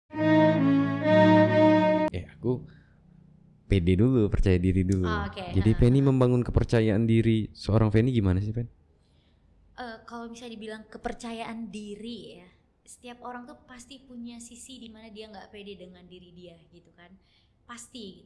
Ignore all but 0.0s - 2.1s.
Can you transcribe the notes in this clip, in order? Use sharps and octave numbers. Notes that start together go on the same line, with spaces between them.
A2 E3 D#4
C#4
A2 F#3 D#4
D#4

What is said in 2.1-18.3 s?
eh aku pede dulu, percaya diri dulu. Oh, oke. Jadi Ha, Penny membangun kepercayaan diri seorang Penny gimana sih, Pen? Eh, kalau misalnya dibilang kepercayaan diri ya, setiap orang tuh pasti punya sisi di mana dia nggak pede dengan diri dia gitu kan, pasti